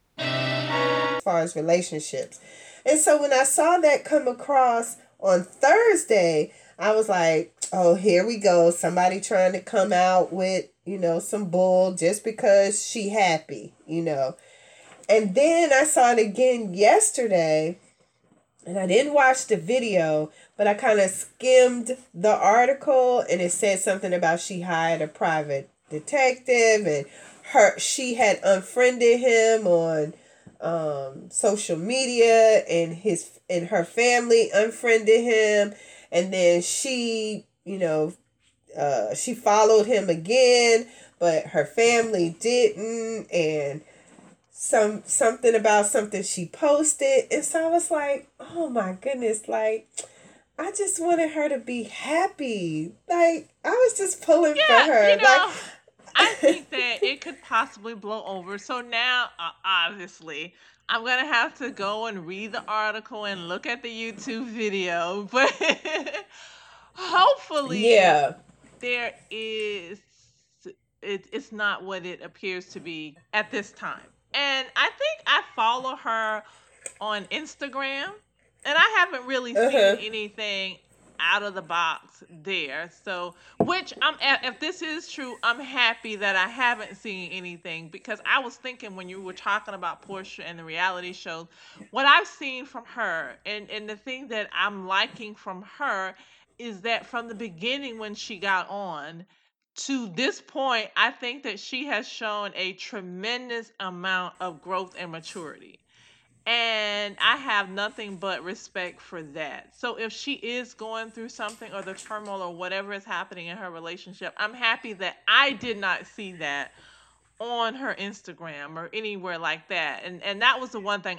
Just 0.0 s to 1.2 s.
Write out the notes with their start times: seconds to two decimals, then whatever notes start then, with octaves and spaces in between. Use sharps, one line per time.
0.19 C3 D4 D#4 E5
0.70 C#4 B4 A#5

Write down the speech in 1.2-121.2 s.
far as relationships. And so when I saw that come across on Thursday, I was like, oh, here we go. Somebody trying to come out with, you know, some bull just because she happy, you know. And then I saw it again yesterday, and I didn't watch the video, but I kind of skimmed the article, and it said something about she hired a private detective, and her she had unfriended him on um, social media, and his and her family unfriended him, and then she, you know, uh, she followed him again, but her family didn't, and some something about something she posted and so I was like, "Oh my goodness, like I just wanted her to be happy. Like I was just pulling Yeah, for her. you know, like I think that it could possibly blow over. So now, uh, obviously, I'm gonna have to go and read the article and look at the YouTube video, but hopefully, yeah. there is it, it's not what it appears to be at this time. And I think I follow her on Instagram, and I haven't really Uh-huh. seen anything out of the box there. So, which I'm if this is true, I'm happy that I haven't seen anything because I was thinking when you were talking about Porsha and the reality shows, what I've seen from her and and the thing that I'm liking from her is that from the beginning when she got on to this point, I think that she has shown a tremendous amount of growth and maturity. And I have nothing but respect for that. So if she is going through something or the turmoil or whatever is happening in her relationship, I'm happy that I did not see that on her Instagram or anywhere like that. And and that was the one thing.